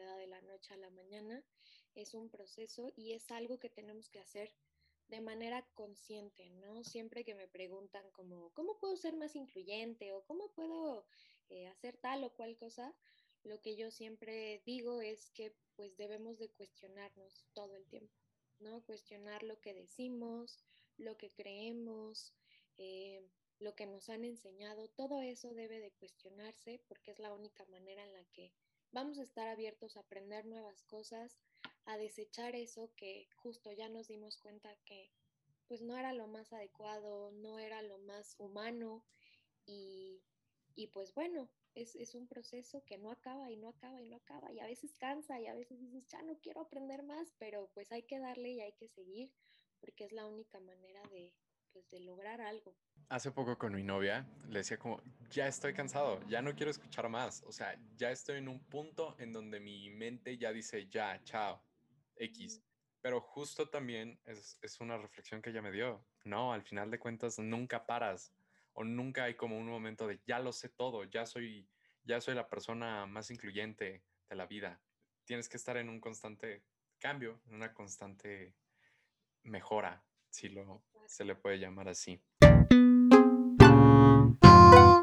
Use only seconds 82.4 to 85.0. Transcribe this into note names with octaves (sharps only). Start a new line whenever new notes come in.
A#1 D#2 C#3 D5
B3
C4 G#4
D2 A#2 C#3 G4 A5 F#6
F2 G#2 C3 F3 F4
B4 F#5